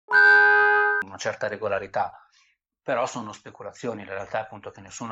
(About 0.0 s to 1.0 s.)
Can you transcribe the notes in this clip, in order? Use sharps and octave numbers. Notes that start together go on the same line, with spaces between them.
G#4 B5 F#6 G6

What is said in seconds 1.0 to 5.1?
una certa regolarità, però sono speculazioni, la realtà è appunto che nessuno